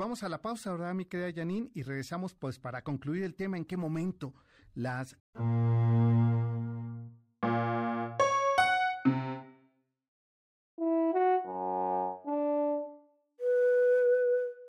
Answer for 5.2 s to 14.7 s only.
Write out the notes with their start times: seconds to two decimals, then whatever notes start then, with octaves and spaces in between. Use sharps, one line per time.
5.36 A#2 A#3
7.43 A#2
8.20 C#5
8.58 F#5
9.05 C3
10.79 E4
11.13 F#4
11.46 F#2
12.27 D4
13.40 B4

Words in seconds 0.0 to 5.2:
vamos a la pausa, ¿verdad, mi querida Janine? Y regresamos pues para concluir el tema, en qué momento las,